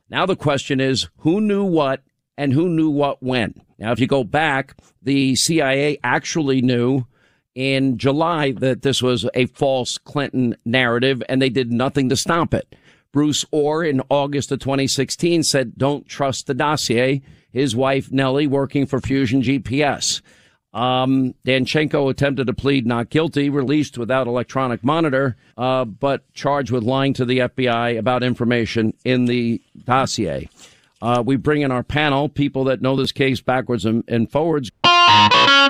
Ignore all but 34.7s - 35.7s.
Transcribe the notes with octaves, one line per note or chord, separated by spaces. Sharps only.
F4
G#2
B4 C#5
C#4